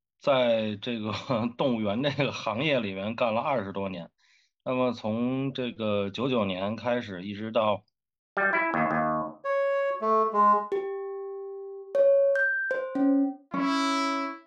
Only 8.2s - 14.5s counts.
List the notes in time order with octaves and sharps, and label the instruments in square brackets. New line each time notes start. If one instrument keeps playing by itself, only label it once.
[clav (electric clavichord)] G3
E4
D#2
D#2
[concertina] C#5
A3
G#3
[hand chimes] G4
C#5
G6
C5
C#4
[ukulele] C#4 [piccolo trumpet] E4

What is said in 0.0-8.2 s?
在这个动物园这个行业里面干了二十多年。那么从这个九九年开始，一直到